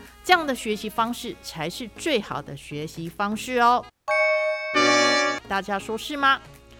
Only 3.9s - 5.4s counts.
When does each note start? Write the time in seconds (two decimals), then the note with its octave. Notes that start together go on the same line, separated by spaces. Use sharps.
4.08 D#5 G#5 C#6 G6 C#7
4.75 B2 C#4 D4 F#4 D5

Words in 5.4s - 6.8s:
大家说是吗？